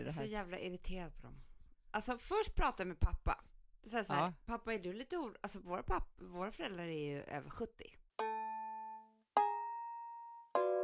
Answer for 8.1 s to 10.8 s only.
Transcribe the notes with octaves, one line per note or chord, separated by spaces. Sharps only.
A3 A5
G#4 A#5
F4 F#4 B4 D5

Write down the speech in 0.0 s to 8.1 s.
jag är det så här. jävla irriterad på dem. Alltså först pratade jag med pappa. Så sa jag så här, Ja. pappa är du lite orolig? Alltså våra, papp, våra föräldrar är ju över 70.